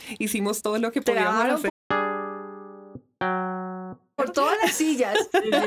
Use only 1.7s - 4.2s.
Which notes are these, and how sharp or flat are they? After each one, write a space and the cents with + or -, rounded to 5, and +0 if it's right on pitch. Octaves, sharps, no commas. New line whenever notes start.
G3 +0 D4 +0 G#4 +0
F#3 +0 G5 +0